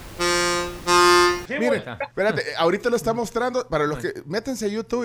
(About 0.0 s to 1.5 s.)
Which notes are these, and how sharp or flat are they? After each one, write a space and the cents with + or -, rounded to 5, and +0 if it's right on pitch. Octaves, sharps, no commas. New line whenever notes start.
F3 +0
F3 +15